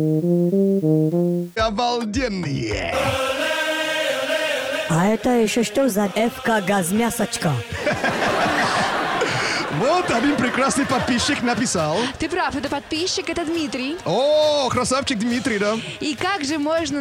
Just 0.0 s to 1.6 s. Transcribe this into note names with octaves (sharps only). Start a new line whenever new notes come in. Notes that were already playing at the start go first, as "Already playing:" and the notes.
Already playing: D#3
F3
G3
D#3
F3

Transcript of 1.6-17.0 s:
обалденные. А это еще что за ФК Газмясочка? Вот один прекрасный подписчик написал. Ты прав, это подписчик, это Дмитрий. О, красавчик Дмитрий, да? И как же можно